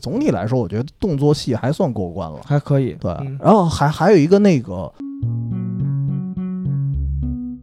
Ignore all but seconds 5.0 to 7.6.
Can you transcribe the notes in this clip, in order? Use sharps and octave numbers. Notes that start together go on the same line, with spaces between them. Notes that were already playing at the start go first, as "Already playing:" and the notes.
Already playing: C#4
A#2
F#3
C#3
F#3
F#3
C#3
C#2
B3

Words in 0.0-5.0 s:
总体来说，我觉得动作戏还算过关了。还可以，对，嗯。然后还还有一个那个，